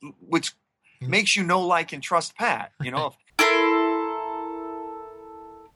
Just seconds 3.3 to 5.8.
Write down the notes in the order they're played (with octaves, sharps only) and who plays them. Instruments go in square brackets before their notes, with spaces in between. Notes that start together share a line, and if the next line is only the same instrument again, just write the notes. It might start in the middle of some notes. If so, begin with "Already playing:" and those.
[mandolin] E4 A4 A#4 C6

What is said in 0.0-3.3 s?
which makes you know, like, and trust Pat. You know, if